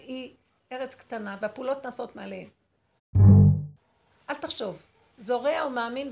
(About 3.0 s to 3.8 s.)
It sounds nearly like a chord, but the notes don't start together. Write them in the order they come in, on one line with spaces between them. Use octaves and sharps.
G2 G#3 G3 D3